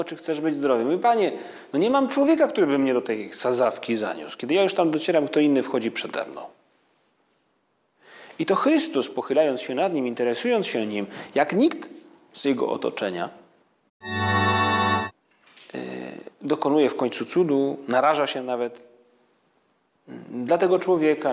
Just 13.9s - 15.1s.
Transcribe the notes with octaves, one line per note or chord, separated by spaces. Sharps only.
G2 G3 A3 F#4 A5 A#6